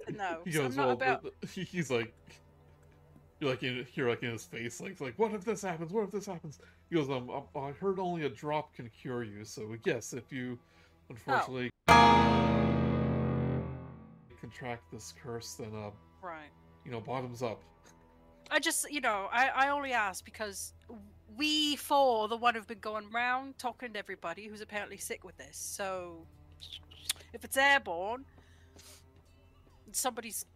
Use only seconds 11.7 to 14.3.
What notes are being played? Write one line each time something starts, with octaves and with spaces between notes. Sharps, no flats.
E2 C3 A3 A#3 G#4 A5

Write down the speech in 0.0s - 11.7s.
to know. He So I'm goes, not well, about. the- the- he's like, you're like in, you're like in his face, like, like, what if this happens? What if this happens? He goes, um, I, I heard only a drop can cure you. So yes, if you unfortunately